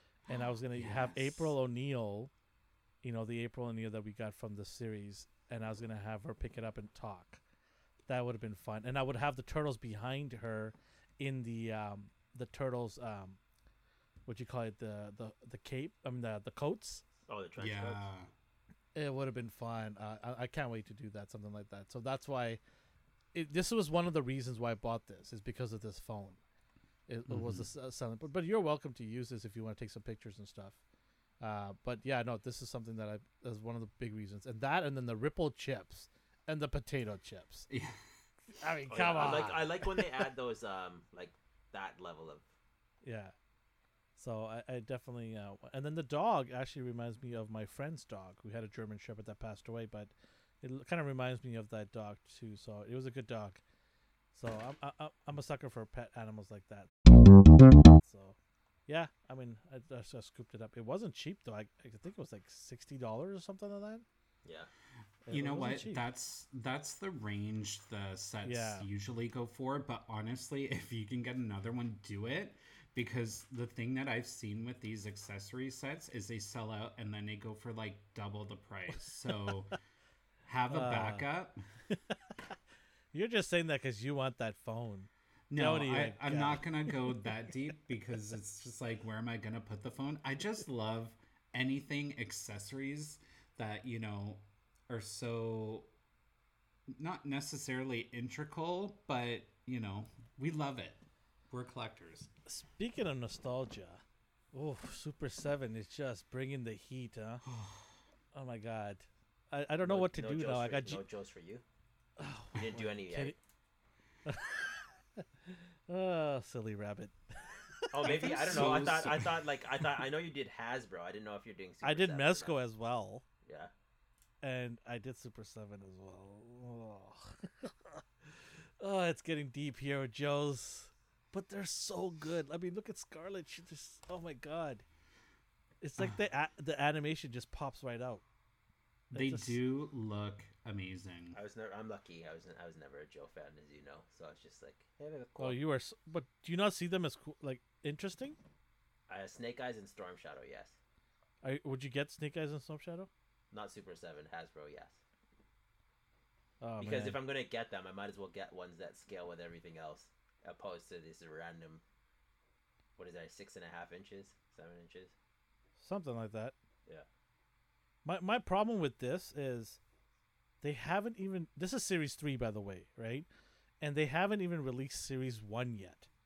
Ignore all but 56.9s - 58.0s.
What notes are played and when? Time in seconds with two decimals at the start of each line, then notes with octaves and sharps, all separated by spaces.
57.06 A#1
57.26 G2
57.46 D#2
57.59 C3
57.72 D2
57.85 D#2